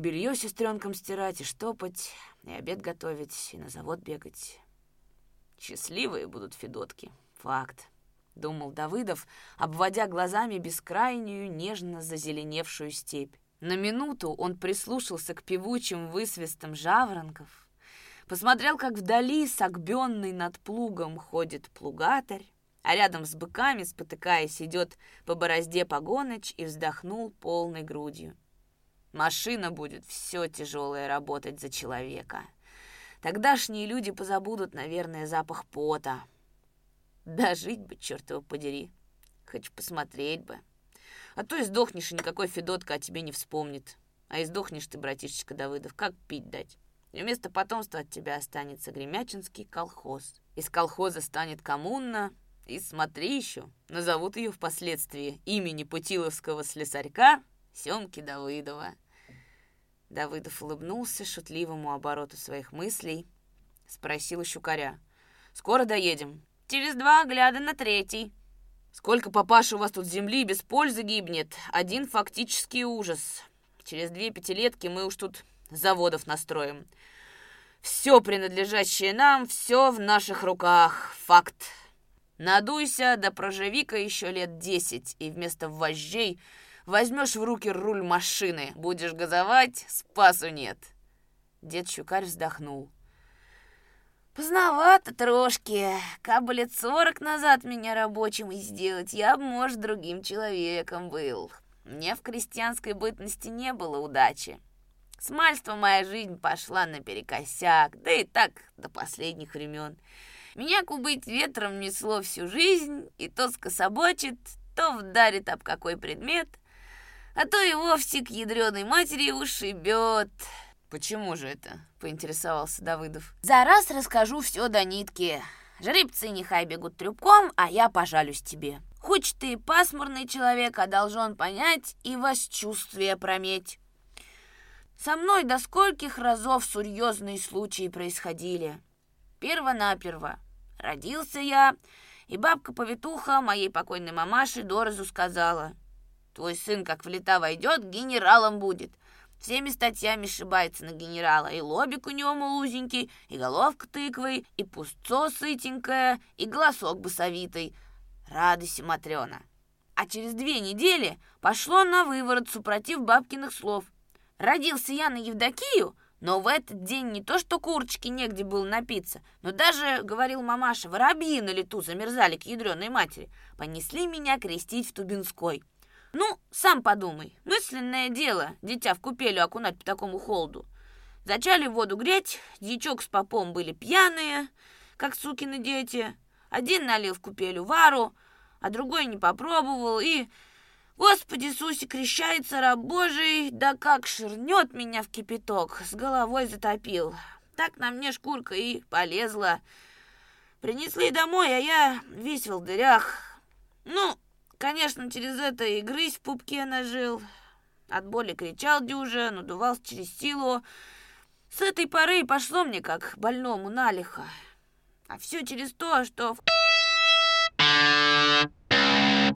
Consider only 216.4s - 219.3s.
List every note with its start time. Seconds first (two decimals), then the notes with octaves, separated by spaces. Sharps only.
216.48 E5
217.60 D3
218.72 C#2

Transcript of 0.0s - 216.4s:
белье сестренкам стирать, и штопать, и обед готовить, и на завод бегать. Счастливые будут Федотки, факт думал Давыдов, обводя глазами бескрайнюю, нежно зазеленевшую степь. На минуту он прислушался к певучим высвистам жаворонков, посмотрел, как вдали, согбенный над плугом, ходит плугатарь, а рядом с быками, спотыкаясь, идет по борозде погоныч и вздохнул полной грудью. Машина будет все тяжелое работать за человека. Тогдашние люди позабудут, наверное, запах пота, да жить бы, черт его подери. Хочу посмотреть бы. А то и сдохнешь, и никакой Федотка о тебе не вспомнит. А и сдохнешь ты, братишечка Давыдов, как пить дать? И вместо потомства от тебя останется Гремячинский колхоз. Из колхоза станет коммуна, и смотри еще, назовут ее впоследствии имени Путиловского слесарька Семки Давыдова. Давыдов улыбнулся шутливому обороту своих мыслей, спросил у щукаря. «Скоро доедем?» Через два гляда на третий. Сколько папаша у вас тут земли без пользы гибнет. Один фактический ужас. Через две пятилетки мы уж тут заводов настроим. Все принадлежащее нам, все в наших руках. Факт. Надуйся, да проживи-ка еще лет десять, и вместо вожжей возьмешь в руки руль машины. Будешь газовать, спасу нет. Дед Щукарь вздохнул. Поздновато трошки. Кабы лет сорок назад меня рабочим и сделать, я бы, может, другим человеком был. Мне в крестьянской бытности не было удачи. С мальства моя жизнь пошла наперекосяк, да и так до последних времен. Меня кубыть ветром несло всю жизнь, и то скособочит, то вдарит об какой предмет, а то и вовсе к ядреной матери ушибет. «Почему же это?»— поинтересовался Давыдов. «За раз расскажу все до нитки. Жеребцы нехай бегут трюбком, а я пожалюсь тебе. Хоть ты пасмурный человек, а должен понять и восчувствие прометь. Со мной до скольких разов серьезные случаи происходили. Перво-наперво. Родился я, и бабка-повитуха моей покойной мамаши Дорозу сказала, «Твой сын, как в лета войдет, генералом будет». Всеми статьями сшибается на генерала. И лобик у него мулузенький, и головка тыквой, и пустцо сытенькое, и голосок басовитый. Радуйся, Матрена. А через две недели пошло на выворот, супротив бабкиных слов. Родился я на Евдокию, но в этот день не то что курочки негде было напиться, но даже, говорил мамаша, воробьи на лету замерзали к ядреной матери. Понесли меня крестить в Тубинской. Ну, сам подумай, мысленное дело, дитя в купелю окунать по такому холоду. Зачали воду греть, дьячок с попом были пьяные, как сукины дети. Один налил в купелю вару, а другой не попробовал, и... Господи Иисусе, крещается раб Божий, да как ширнет меня в кипяток, с головой затопил. Так на мне шкурка и полезла. Принесли домой, а я весь в дырях. Ну, Конечно, через это и грызть в пупке нажил. От боли кричал дюже, надувался через силу. С этой поры пошло мне как больному налихо. А все через то, что в